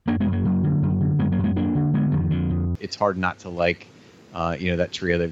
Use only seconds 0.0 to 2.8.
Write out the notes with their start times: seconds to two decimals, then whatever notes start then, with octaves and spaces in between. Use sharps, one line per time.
0.07 F#2 A#3 D4
0.20 G#3 B3
0.26 F#2
0.32 F#3 A#3
0.45 F#2
0.63 D3
0.82 F#2
1.00 D3
1.19 F#2 G#3 B3
1.32 F#3 A#3
1.38 F#2
1.44 G#3 B3
1.56 F2 A#3 D4
1.75 D3
1.94 D3 G#3 B3
2.12 F2 D#3
2.31 F2 D3
2.50 F2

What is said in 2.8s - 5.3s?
it's hard not to like uh, you know that trio they've